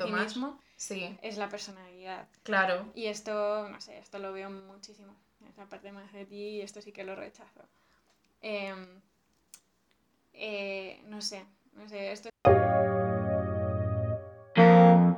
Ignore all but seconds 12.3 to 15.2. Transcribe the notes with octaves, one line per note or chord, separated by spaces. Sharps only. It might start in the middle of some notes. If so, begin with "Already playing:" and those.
F#2 A2 G4 C#5 D#5 F5
F2 A#3